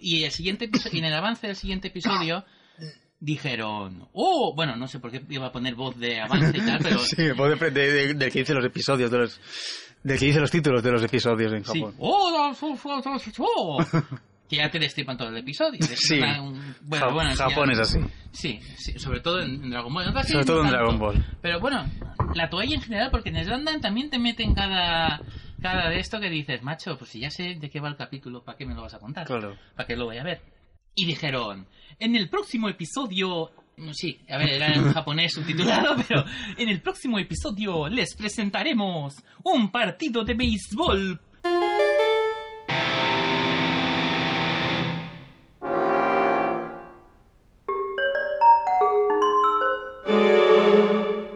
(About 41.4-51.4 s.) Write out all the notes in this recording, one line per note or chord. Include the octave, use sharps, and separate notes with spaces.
F4
G#4
D5
A4
E2 C3
A#1 D#2 E3 C#4 F4 G4
G4
C#5
D5
A#5
F#5
G#4
D#4
C6
E6
C5
F#3 G#3 A4 D5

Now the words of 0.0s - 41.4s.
Y el siguiente episodio, y en el avance del siguiente episodio, dijeron, oh, bueno, no sé por qué iba a poner voz de avance y tal, pero Sí, voz de, de- de- del que dice los episodios, de los, del que dice los títulos de los episodios en Sí. Japón. ¡Oh, su- su- su! que ya te destripan todo el episodio. Sí. un- bueno, Ja- bueno, ya- Japón es así. Sí, sí, sobre todo en, en Dragon Ball. Otras Sobre todo no en tanto. Dragon Ball. Pero bueno, la toalla en general, porque en Slandan también te meten cada, cada de esto que dices, macho, pues si ya sé de qué va el capítulo, ¿para qué me lo vas a contar? Claro. Para que lo vaya a ver. Y dijeron, en el próximo episodio... no, Sí, a ver, era en japonés subtitulado, pero en el próximo episodio les presentaremos un partido de béisbol